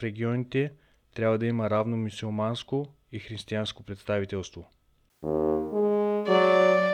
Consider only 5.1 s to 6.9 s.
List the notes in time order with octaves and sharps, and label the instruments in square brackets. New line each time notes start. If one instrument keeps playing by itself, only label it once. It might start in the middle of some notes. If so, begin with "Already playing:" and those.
[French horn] D#2
G#3
[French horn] F#3 [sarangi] D5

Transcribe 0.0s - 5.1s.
регионите трябва да има равно мусулманско и християнско представителство.